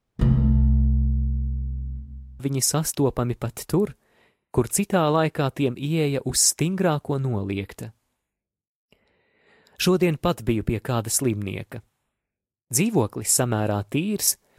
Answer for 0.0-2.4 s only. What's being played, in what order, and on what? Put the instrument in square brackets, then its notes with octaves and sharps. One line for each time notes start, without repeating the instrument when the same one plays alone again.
[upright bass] C2 A3